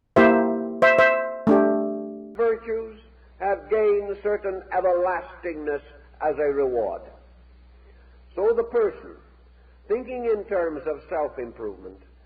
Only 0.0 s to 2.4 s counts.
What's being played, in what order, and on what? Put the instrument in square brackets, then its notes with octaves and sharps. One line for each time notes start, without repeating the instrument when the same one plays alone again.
[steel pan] A#3 E4 G4 C5 E5
C5 E5
C5 E5
A3 D4 G4